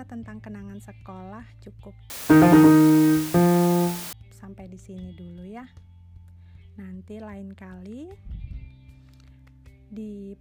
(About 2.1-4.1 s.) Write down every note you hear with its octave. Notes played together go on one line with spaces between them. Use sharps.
D#3 D#4
F3 F4
D#3 D#4
D#3 D#4
F3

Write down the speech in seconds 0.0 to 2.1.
tentang kenangan sekolah cukup